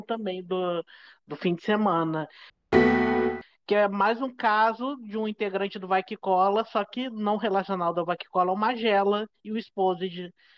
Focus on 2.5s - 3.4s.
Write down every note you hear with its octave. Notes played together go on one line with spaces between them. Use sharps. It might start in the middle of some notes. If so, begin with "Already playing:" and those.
D#2 A3 B3 F#4 B6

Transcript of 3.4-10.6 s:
Que é mais um caso de um integrante do Vai Que Cola, só que não relacionado ao Vai Que Cola, o Magela e o esposo de,